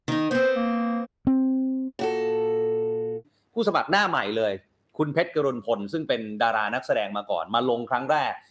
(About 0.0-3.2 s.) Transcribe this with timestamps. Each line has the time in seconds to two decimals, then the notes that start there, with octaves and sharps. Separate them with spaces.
0.08 D#3 D#4
0.31 B3 C4 C5
0.56 A#3
1.27 C4
1.99 A#2 F#4 A4